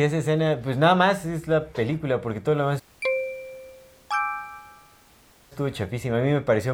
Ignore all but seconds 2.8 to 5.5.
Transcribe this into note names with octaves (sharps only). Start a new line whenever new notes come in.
C5 D7
G#5 D6 E6 G6 D7